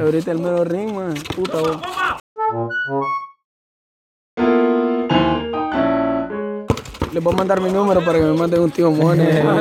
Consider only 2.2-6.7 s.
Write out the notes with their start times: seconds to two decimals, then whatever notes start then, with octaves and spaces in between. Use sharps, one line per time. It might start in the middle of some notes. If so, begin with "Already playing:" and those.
2.38 A4
2.49 A#2
2.70 F#6
2.86 C#3
3.02 C#6
4.37 A#3 B3 E4 F4 A4 A#4
5.09 D#2 E3 B4 C5 G#5 F7
5.35 A#3
5.53 D#4 G5 D#6
5.72 A#1 C#4 E4 A5 F#6
6.30 G#3 C#5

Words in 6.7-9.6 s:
Les voy a mandar mi número para que me manden un tío mone,